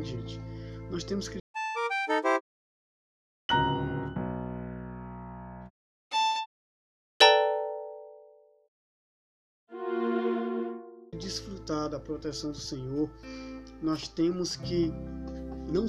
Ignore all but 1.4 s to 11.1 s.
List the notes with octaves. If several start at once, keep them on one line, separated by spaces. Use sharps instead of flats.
A5
A#4 D6
G5
D#4 A4
E4 G4 C5
D1 C#2 A#5 F#6 F#7
B1
A5
A4 B4 D5 G5 A5 A#5
A#3 F4 F#4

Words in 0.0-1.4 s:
gente. Nós temos que